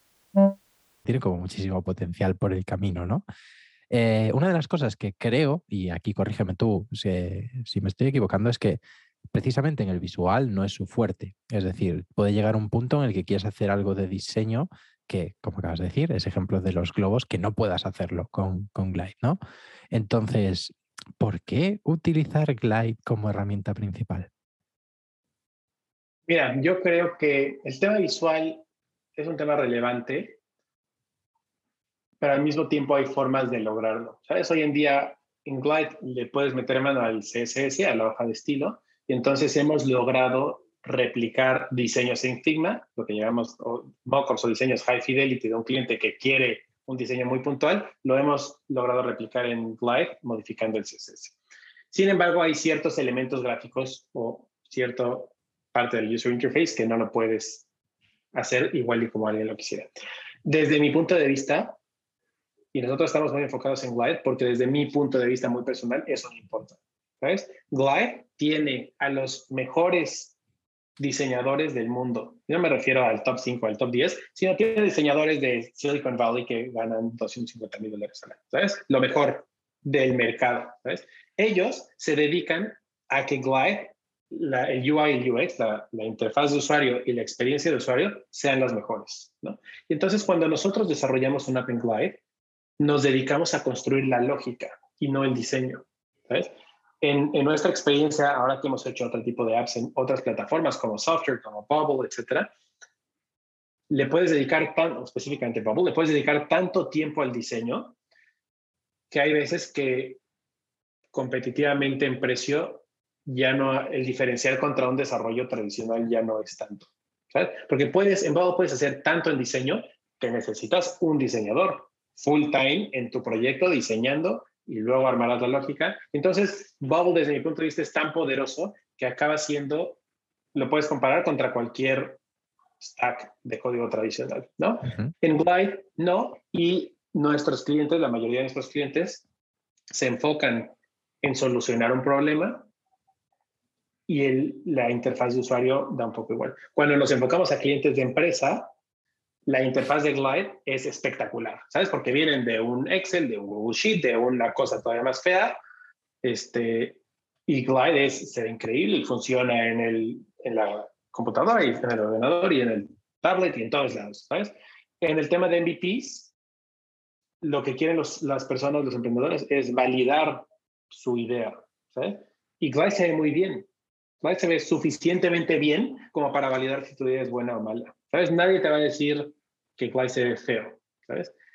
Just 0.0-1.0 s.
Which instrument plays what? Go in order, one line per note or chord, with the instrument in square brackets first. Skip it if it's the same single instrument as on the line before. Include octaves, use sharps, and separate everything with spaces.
[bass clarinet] G3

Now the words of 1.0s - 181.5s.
tiene como muchísimo potencial por el camino, ¿no? Eh, una de las cosas que creo, y aquí corrígeme tú si, si me estoy equivocando, es que precisamente en el visual no es su fuerte. Es decir, puede llegar un punto en el que quieres hacer algo de diseño que, como acabas de decir, es ejemplo de los globos, que no puedas hacerlo con, con Glide, ¿no? Entonces, ¿por qué utilizar Glide como herramienta principal? Mira, yo creo que el tema visual es un tema relevante, pero al mismo tiempo hay formas de lograrlo. ¿Sabes? Hoy en día en Glide le puedes meter mano al CSS, a la hoja de estilo, y entonces hemos logrado replicar diseños en Figma, lo que llamamos mockups o diseños high fidelity de un cliente que quiere un diseño muy puntual, lo hemos logrado replicar en Glide modificando el CSS. Sin embargo, hay ciertos elementos gráficos o cierta parte del user interface que no lo puedes hacer igual y como alguien lo quisiera. Desde mi punto de vista, y nosotros estamos muy enfocados en Glide porque desde mi punto de vista muy personal, eso no importa. ¿Sabes? Glide tiene a los mejores diseñadores del mundo. Yo no me refiero al top 5, al top 10, sino tiene diseñadores de Silicon Valley que ganan 250 mil dólares al año. ¿Sabes? Lo mejor del mercado. ¿sabes? Ellos se dedican a que Glide, el UI y el UX, la, la, interfaz de usuario y la experiencia de usuario sean las mejores. ¿no? Y entonces cuando nosotros desarrollamos un app en Glide, nos dedicamos a construir la lógica y no el diseño. ¿sabes? En, nuestra experiencia, ahora que hemos hecho otro tipo de apps en otras plataformas como Software, como Bubble, etcétera, le puedes dedicar, tan, específicamente Bubble, le puedes dedicar tanto tiempo al diseño que hay veces que competitivamente en precio ya no, el diferencial contra un desarrollo tradicional ya no es tanto. ¿sabes? Porque puedes, en Bubble puedes hacer tanto en diseño que necesitas un diseñador full time en tu proyecto diseñando y luego armarás la lógica. Entonces, Bubble desde mi punto de vista es tan poderoso que acaba siendo, lo puedes comparar contra cualquier stack de código tradicional, ¿no? En Glide, no. Y nuestros clientes, la mayoría de nuestros clientes, se enfocan en solucionar un problema y el, la interfaz de usuario da un poco igual. Cuando nos enfocamos a clientes de empresa, la interfaz de Glide es espectacular, ¿sabes? Porque vienen de un Excel, de un Google Sheet, de una cosa todavía más fea. Este, y Glide es ser increíble y funciona en, el, en la computadora y en el ordenador y en el tablet y en todos lados, ¿sabes? En el tema de MVPs, lo que quieren los, las personas, los emprendedores, es validar su idea, ¿sabes? Y Glide se ve muy bien. Glide se ve suficientemente bien como para validar si tu idea es buena o mala. ¿Sabes? Nadie te va a decir que Glide se ve feo, ¿sabes?